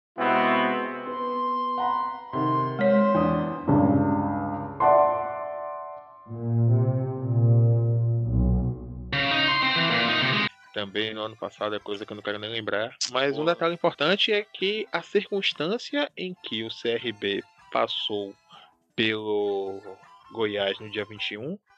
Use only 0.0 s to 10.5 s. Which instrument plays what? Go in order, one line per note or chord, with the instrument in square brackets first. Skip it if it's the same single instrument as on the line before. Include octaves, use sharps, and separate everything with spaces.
[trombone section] C3 G#3 B3 C4 E4 F#4
[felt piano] B3 [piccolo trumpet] C6
[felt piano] F#5 A#5 B5
[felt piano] C3 D#3 [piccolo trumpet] C6
[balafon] G#3 C#5 [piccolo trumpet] C5
[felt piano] E2 D4 D#6
[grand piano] C#2 G2
D5 E5 F#5 A5 C6
[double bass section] A#2
C3
A#2
B1
[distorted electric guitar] C#3
D#4
C6
C4
E3
A#2
D#4
C3
G#3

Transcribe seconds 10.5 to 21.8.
também no ano passado, é coisa que eu não quero nem lembrar. Mas um Boa. detalhe importante é que a circunstância em que o CRB passou pelo Goiás no dia 21